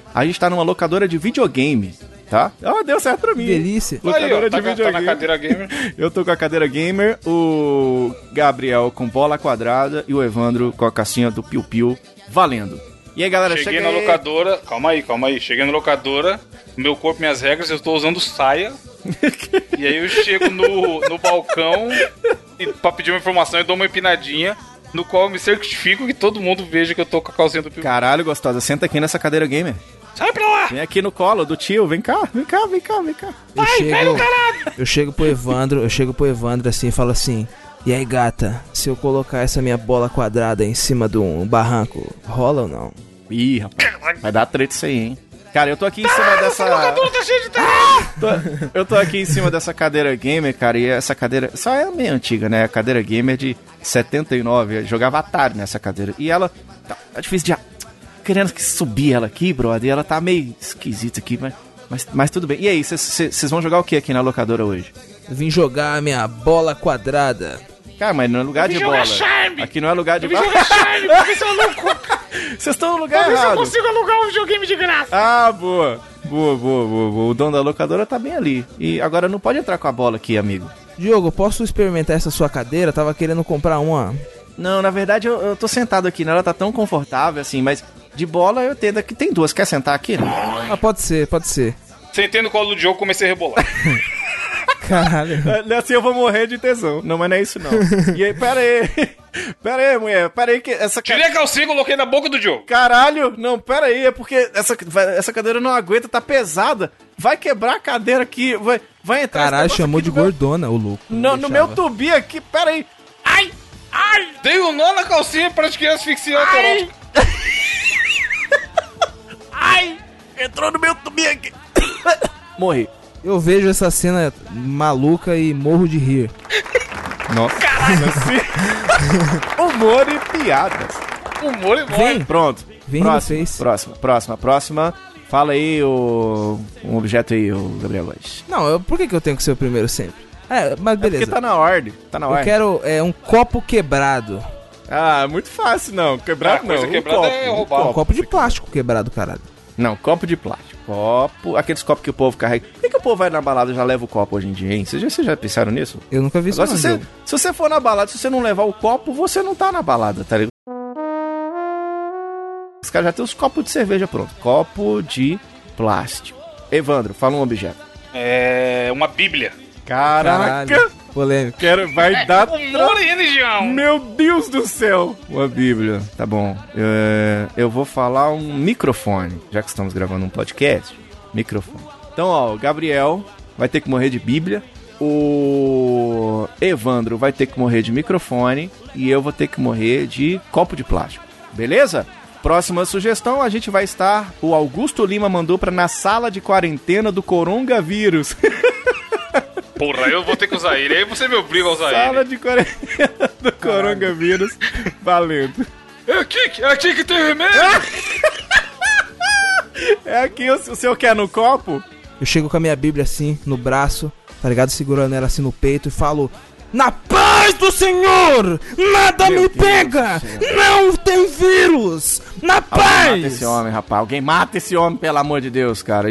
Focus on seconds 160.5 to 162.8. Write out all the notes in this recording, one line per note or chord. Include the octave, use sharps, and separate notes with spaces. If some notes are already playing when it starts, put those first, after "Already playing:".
B3
D#4
F4
F#4